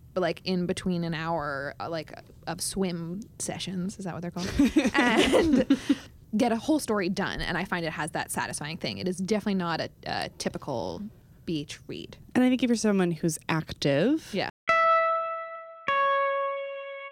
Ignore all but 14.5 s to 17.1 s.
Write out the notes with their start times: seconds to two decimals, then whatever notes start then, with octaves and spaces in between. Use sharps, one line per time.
14.69 E5
15.88 C#5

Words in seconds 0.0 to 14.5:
like in between an hour uh, like of swim sessions is that what they're called and get a whole story done and i find it has that satisfying thing it is definitely not a, a typical beach read And I think if you're someone who's active Yeah.